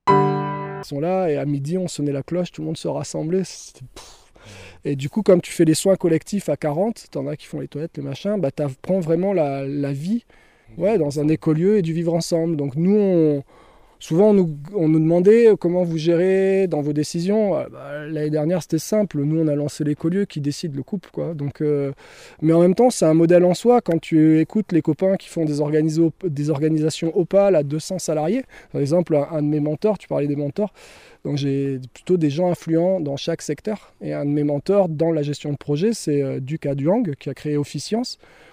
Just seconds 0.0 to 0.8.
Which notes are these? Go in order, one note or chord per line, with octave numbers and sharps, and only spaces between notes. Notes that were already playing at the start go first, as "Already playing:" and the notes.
D3 G3 B5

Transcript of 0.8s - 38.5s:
sont là. Et à midi, on sonnait la cloche, tout le monde se rassemblait. C'était-. Et du coup, comme tu fais les soins collectifs à 40, tu en as qui font les toilettes, les machins, bah, tu apprends vraiment la, la vie ouais, dans un écolieu et du vivre ensemble. Donc nous, souvent, on nous, demandait comment vous gérez dans vos décisions. Euh, bah, L'année dernière, c'était simple. Nous, on a lancé l'écolieu qui décide le couple. Quoi. Donc, euh, mais en même temps, c'est un modèle en soi. Quand tu écoutes les copains qui font des, organisations opales à 200 salariés, par exemple, un, de mes mentors, tu parlais des mentors, donc j'ai plutôt des gens influents dans chaque secteur. Et un de mes mentors dans la gestion de projet, c'est euh, Duc Duang, qui a créé Officience.